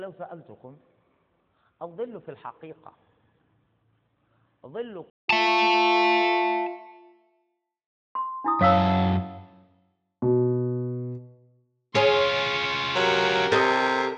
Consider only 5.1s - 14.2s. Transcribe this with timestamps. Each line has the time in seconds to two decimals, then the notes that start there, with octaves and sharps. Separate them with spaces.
5.30 F4 E5 A5
8.15 C6
8.44 D4 E4 D#6
8.61 F#2 A4 C#5 F5 E6
10.22 B2
11.95 C#4 F4 G#4 C#5 C6
12.95 F#3 G4 A#4
13.52 C3 A4 D#5